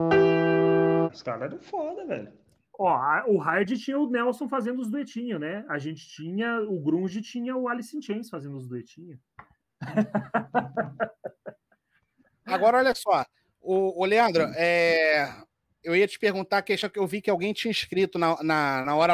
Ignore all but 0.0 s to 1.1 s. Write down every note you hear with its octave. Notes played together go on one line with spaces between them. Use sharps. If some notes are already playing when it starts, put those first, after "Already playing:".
Already playing: E3
G4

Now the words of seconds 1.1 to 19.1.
Os caras eram foda, velho. Ó, a- o Hard tinha o Nelson fazendo os duetinhos, né? A gente tinha, o Grunge tinha o Alice in Chains fazendo os duetinhos. Agora, olha só, o, o Leandro, é, eu ia te perguntar, que eu vi que alguém tinha escrito na, na, na hora